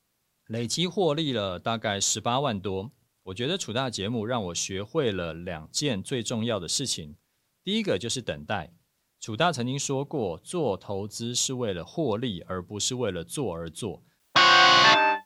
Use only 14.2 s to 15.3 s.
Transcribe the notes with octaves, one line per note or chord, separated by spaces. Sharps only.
F3 C4 F4 C#5 F#5
G2 D#4 A5